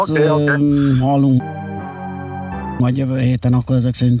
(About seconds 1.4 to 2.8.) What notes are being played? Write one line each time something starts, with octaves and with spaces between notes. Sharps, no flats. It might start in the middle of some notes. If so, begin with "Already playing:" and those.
Already playing: G2 D#3 G3 G5
F#2 C#3 F#3
D2 C#3 E3 G3 A5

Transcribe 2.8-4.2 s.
majd jövő héten, akkor ezek szerint